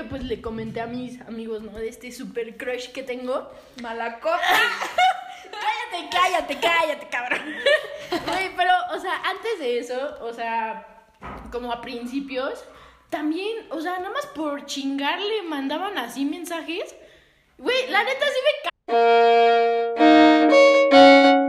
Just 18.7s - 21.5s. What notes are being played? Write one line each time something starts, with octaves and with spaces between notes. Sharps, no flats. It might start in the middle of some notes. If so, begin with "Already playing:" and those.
A#3 A#4
A#3 D#4
C#5
C#4 F#5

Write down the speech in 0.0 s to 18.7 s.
pues le comenté a mis amigos, ¿no? De este super crush que tengo. Malacota. Cállate, cállate, cállate, cabrón. Güey, pero, o sea, antes de eso, o sea, como a principios, también, o sea, nada más por chingarle mandaban así mensajes. Güey, la neta sí me